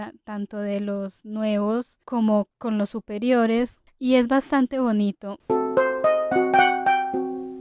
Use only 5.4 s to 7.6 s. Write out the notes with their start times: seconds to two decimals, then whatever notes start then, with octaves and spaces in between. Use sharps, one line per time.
5.50 C4 F#4 A4
5.77 C5
6.04 D#5
6.31 C4 F#4 F#5
6.54 G5
6.59 F#5
6.86 G5
7.14 C4 F#4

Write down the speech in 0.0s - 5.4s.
tanto de los nuevos como con los superiores. Y es bastante bonito